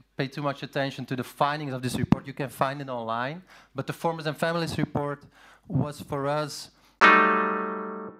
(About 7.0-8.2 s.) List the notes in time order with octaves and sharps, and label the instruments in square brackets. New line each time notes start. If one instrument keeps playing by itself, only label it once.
[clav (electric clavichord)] F#3 G3 A3 D#4